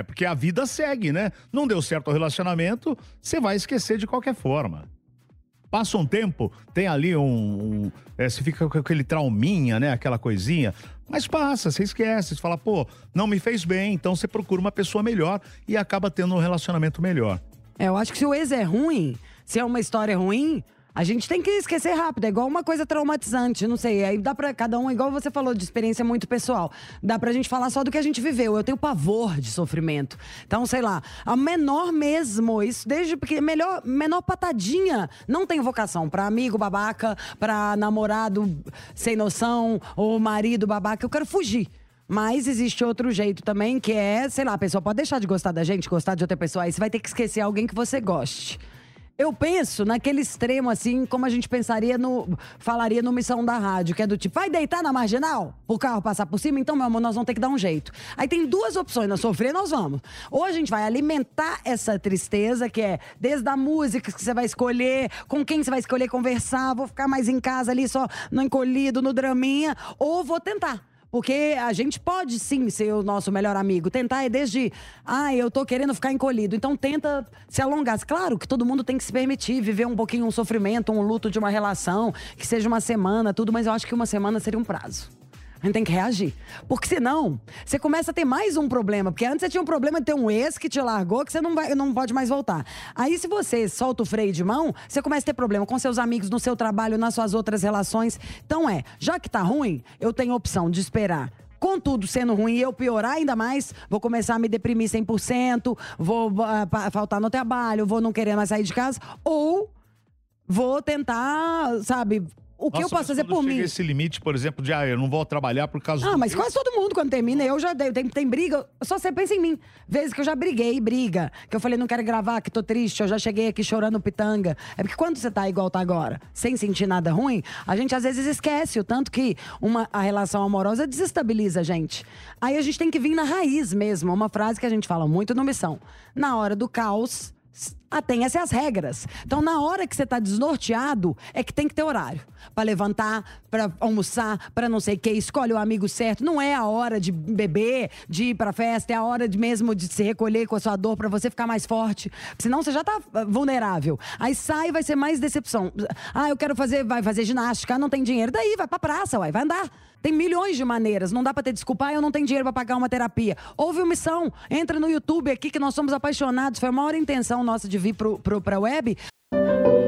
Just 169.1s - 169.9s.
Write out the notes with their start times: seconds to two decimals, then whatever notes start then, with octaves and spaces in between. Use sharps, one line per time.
169.32 C2 D5
169.48 B3 C5
169.65 B2 B4